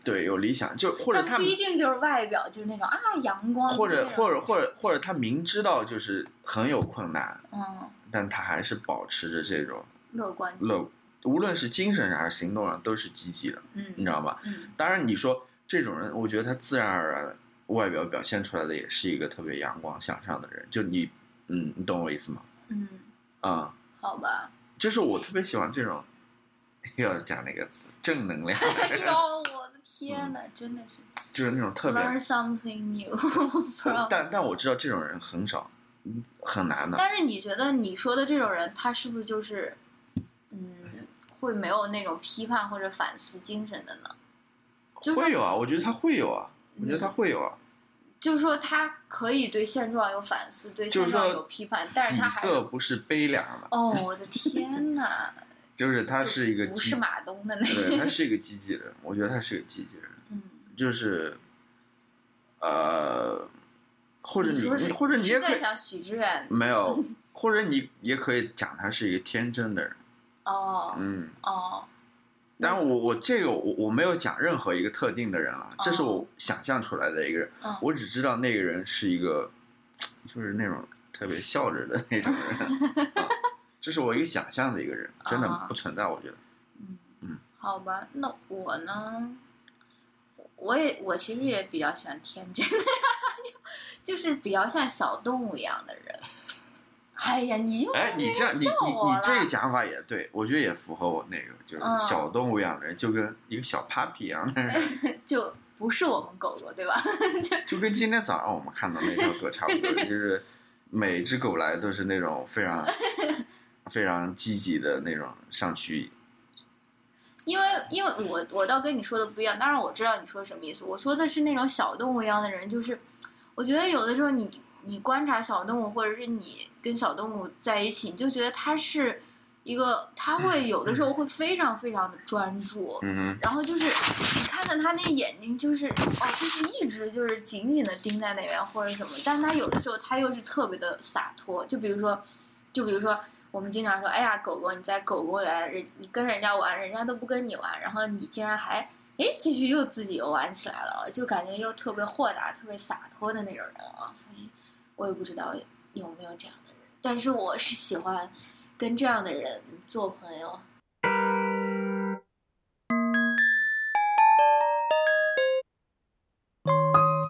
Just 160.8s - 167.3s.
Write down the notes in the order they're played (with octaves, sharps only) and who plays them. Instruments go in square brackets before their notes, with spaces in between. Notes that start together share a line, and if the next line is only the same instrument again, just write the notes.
[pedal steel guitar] G3 A#4 B4
[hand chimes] A#3
G#6
A6
G#5
A5
D5
A#5
D#5
G#6
C5
[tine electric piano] D#3 C#5 C6
[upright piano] D#6